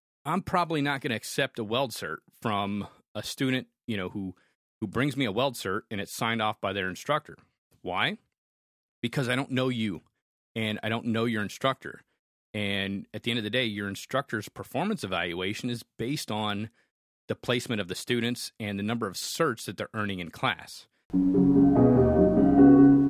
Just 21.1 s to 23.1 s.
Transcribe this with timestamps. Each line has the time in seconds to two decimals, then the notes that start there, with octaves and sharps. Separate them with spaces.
21.13 F#2
21.34 C#3 F#3
21.55 C#2
21.75 B2 B3 G#4 D#5
21.96 D#2
22.17 D#3 F#3 D#4
22.36 C#2
22.57 C#3 B3 F#4
22.78 C#3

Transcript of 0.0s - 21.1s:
I'm probably not going to accept a weld cert from a student, you know, who who brings me a weld cert and it's signed off by their instructor. Why? Because I don't know you and I don't know your instructor. And at the end of the day, your instructor's performance evaluation is based on the placement of the students, and the number of certs that they're earning in class.